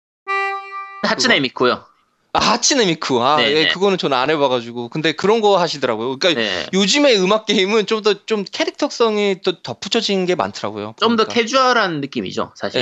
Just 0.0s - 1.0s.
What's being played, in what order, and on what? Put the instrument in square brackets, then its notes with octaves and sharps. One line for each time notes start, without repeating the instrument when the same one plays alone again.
[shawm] G4